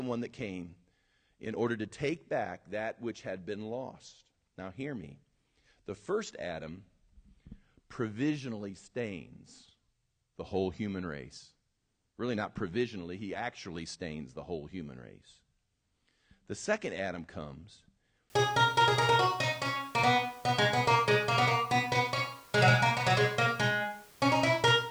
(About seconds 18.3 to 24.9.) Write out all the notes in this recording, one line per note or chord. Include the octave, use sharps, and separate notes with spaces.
G#4
A#4
A#4
G#4
A#4
A#4
F#4
D#4
C#4
A#3
B3
B3
G#3
B3
A#3
G#3
A#3
B3
A#3
B3
B3
C#4
G#3
F#3
G#3
A#3
B3
F#3
G#3
A#3
G#3
C#4
D#4
E4
A#4